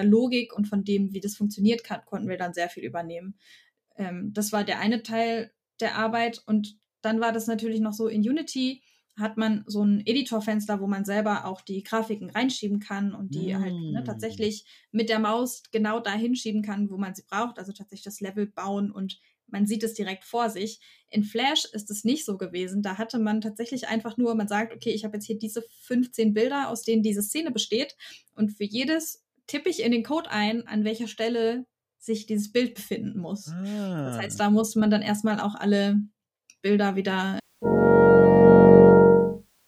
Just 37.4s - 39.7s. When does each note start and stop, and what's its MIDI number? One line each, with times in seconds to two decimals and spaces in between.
37.65 39.34 30
37.65 39.34 54
37.65 39.34 56
37.65 39.34 58
37.65 39.34 70